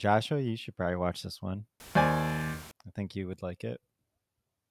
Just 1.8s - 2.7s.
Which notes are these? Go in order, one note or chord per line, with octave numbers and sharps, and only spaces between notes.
D#2 C5 D5 G#5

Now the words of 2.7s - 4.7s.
I think you would like it.